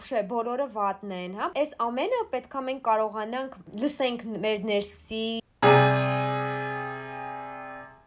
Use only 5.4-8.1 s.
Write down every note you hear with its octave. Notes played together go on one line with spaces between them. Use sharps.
C3 G3 G#4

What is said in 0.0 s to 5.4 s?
չէ, բոլորը վատն են, հա։ Այս ամեն ամենը պետքա մենք կարողանանք լսենք մեր ներսի